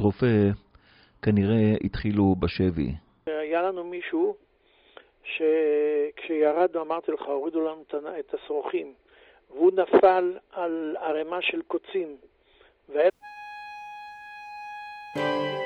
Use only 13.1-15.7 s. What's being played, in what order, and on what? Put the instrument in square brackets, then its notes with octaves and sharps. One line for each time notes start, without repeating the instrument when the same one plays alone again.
[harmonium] G#5
[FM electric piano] D3 [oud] G3 G4 C#5 [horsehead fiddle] C5 B5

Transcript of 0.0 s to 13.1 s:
רופא, כנראה התחילו בשבי. היה לנו מישהו שכשירדנו, אמרתי לך, הורידו לנו את השרוכים, והוא נפל על ערימה של קוצים, והיה